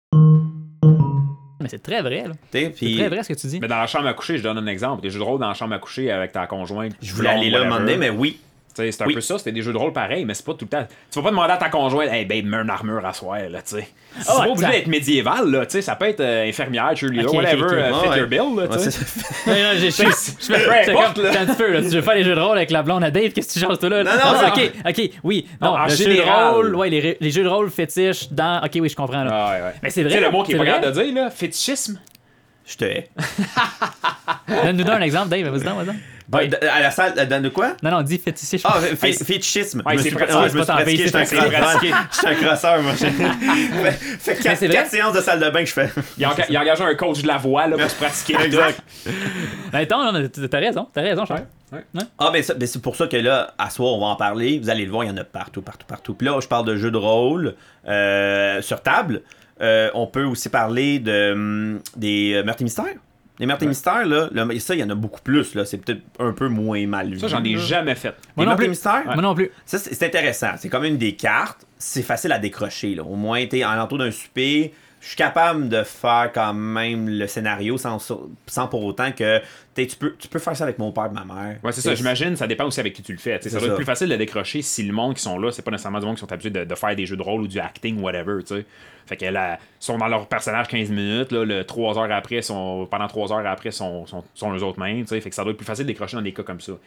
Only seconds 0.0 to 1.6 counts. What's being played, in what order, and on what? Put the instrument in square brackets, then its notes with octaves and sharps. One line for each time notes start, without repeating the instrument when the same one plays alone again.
[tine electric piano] D#3
D#3
C#3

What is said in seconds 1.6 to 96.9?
mais c'est très vrai. là. C'est très vrai ce que tu dis. Mais dans la chambre à coucher, je donne un exemple. Des jeux de rôle dans la chambre à coucher avec ta conjointe. je voulais aller là un moment donné, mais oui. C'est un Oui. peu ça, c'était des jeux de rôle pareil, mais c'est pas tout le temps. Tu vas pas demander à ta conjointe, hey babe, mets une armure à soir, là, tu sais. C'est Ah ouais, pas obligé d'être médiéval, là, tu sais. Ça peut être euh, infirmière, cheerleader, whatever, euh, Ah ouais. your bill, là, tu sais. c'est- je suis- c'est un petit peu, là, tu veux faire les jeux de rôle avec la blonde à Dave, qu'est-ce que tu changes toi là? Non, non, Ah, non. ok, ok, oui. Non, Non, le jeu général. de rôle, ouais, les, les jeux de rôle fétiches dans. Ok, oui, je comprends là. Ah, ouais. Mais c'est vrai. Sais, le mot qui est c'est pas capable de dire, là, fétichisme? Je te hais. Donne-nous donc un exemple, Dave, vas-y vas-y. Ouais, à la salle, dans de quoi? Non, non, dis fétichisme. Ah, fétichisme. Ouais, Je me c'est suis- pratiqué, je me suis pratiqué, je suis un crosseur. Je suis un crosseur, moi. Fait, quatre, quatre séances de salle de bain que je fais. Il a, il a engagé un coach de la voix, là, pour se pratiquer. Exact. Ben, attends, t'as raison, t'as raison, Charles. Ah, ben, ça- ben, c'est pour ça que là, à soir, on va en parler. Vous allez le voir, il y en a partout, partout, partout. Puis là, je parle de jeux de rôle euh, sur table. Euh, on peut aussi parler de, hum, des euh, meurtres et mystères. Les meurtres et mystères, là, ça, il y en a beaucoup plus. là. C'est peut-être un peu moins mal vu. Ça, j'en ai là. jamais fait. Les Moi non meurtres et plus. mystères? Moi non plus. Ça, c'est c'est intéressant. C'est comme une des cartes. C'est facile à décrocher. Là. Au moins, t'es en l'entour d'un souper. Je suis capable de faire quand même le scénario sans, sans pour autant que tu peux, tu peux faire ça avec mon père et ma mère. Ouais, c'est ça. J'imagine, ça dépend aussi avec qui tu le fais. Ça C'est doit être ça. plus facile de décrocher si le monde qui sont là, c'est pas nécessairement du monde qui sont habitués de, de faire des jeux de rôle ou du acting, whatever, tu sais. Fait que là, ils sont dans leur personnage 15 minutes, là, le 3 heures après, sont, pendant 3 heures après, sont, sont, sont eux autres mêmes, tu sais. Fait que ça doit être plus facile de décrocher dans des cas comme ça.